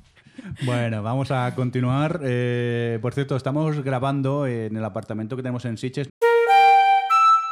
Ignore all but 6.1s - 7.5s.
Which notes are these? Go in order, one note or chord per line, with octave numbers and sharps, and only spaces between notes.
A#4
G5
E6